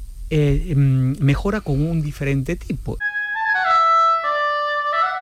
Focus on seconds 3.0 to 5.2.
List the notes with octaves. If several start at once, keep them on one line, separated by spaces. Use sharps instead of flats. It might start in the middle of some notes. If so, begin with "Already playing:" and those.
Already playing: G#5
A5
G#5
F#5
E5
D5
D5
E5
F#5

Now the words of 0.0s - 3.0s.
eh, mm, mejora con un diferente tipo.